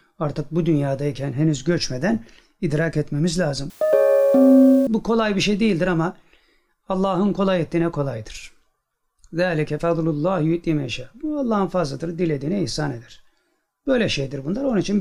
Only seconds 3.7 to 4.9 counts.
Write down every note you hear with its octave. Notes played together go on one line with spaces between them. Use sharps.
D#5
G#4 C#5
C4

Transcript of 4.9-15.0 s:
Bu kolay bir şey değildir ama Allah'ın kolay ettiğine kolaydır. Zâleke fadlullah yü'ti meşâ. Bu Allah'ın fazladır, dilediğine ihsan eder. Böyle şeydir bunlar. Onun için